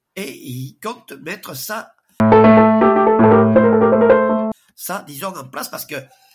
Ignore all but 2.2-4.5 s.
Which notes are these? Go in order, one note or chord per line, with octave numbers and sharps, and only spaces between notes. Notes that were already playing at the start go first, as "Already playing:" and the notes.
Already playing: A2
A4
A3
A4
A3 G4
G4
A4
A2 A4
G4 A#4
A2 C5
A#4
A4
G4 A#4
A3 C5
A#4
A4 C5
A3